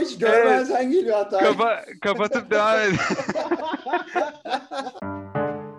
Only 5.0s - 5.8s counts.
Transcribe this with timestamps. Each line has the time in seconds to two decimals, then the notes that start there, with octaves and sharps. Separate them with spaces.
5.02 G2
5.35 D3 G#3 D4 G#4